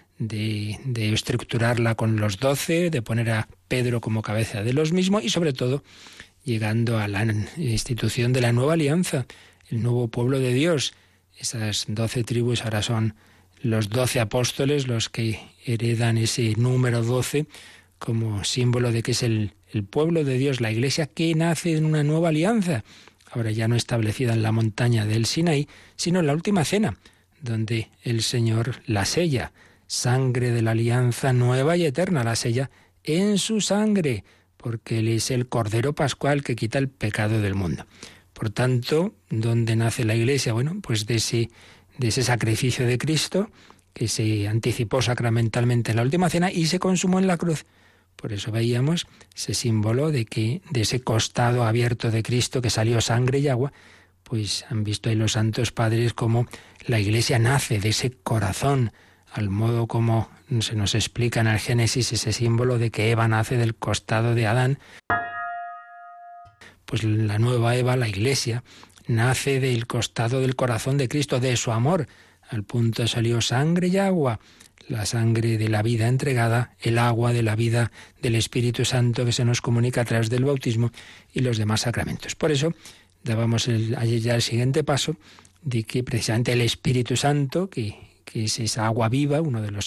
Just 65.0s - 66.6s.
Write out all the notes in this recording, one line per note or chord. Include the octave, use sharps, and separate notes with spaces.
F5 D#6 F6 G#6 A#6